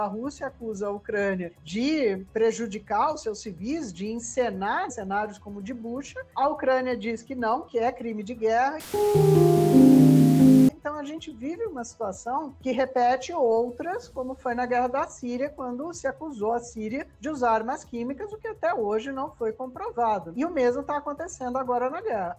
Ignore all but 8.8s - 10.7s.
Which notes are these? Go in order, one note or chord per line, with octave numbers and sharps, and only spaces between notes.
G#4
D#3 G4
F4
G#3 D#4
C4
D4
D#3 C4
A#3
G#3 C4